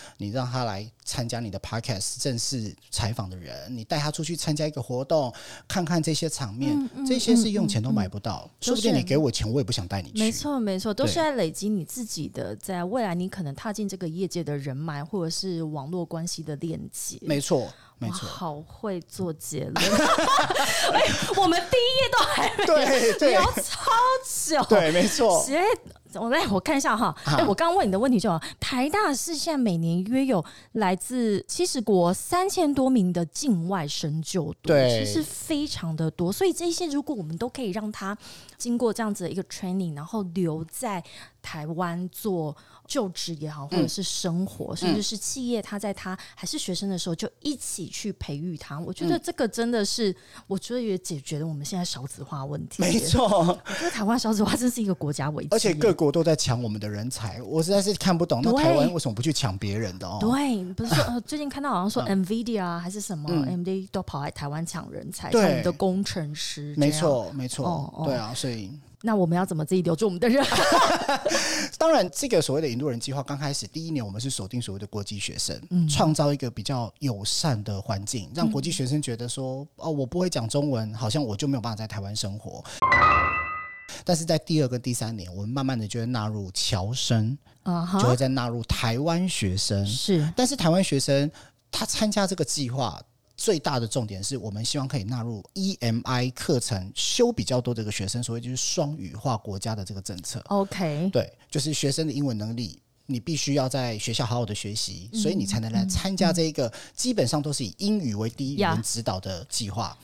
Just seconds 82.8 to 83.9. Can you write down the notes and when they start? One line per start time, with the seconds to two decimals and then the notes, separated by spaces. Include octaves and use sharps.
82.82 C6
82.92 B6
83.02 D#6
83.11 E7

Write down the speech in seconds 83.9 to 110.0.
但是在第二跟第三年，我们慢慢的就会纳入侨生，啊就会，再纳入台湾学生。是但是台湾学生他参加这个计划。最大的重点是我们希望可以纳入 EMI 课程修比较多的这个学生，所谓就是双语化国家的这个政策。OK，对，就是学生的英文能力，你必须要在学校好好的学习，嗯所以你才能来参加这一个基本上都是以英语为第一语言指导的计划。